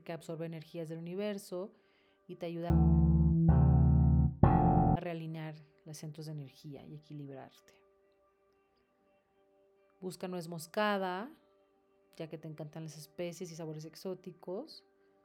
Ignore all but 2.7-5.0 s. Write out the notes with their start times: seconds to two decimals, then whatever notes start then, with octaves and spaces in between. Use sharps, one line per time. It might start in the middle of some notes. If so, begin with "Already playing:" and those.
Already playing: D2 D3 E3
3.48 D2 C3
4.43 E1 D2 D3 F3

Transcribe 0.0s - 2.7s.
que absorbe energías del universo y te ayuda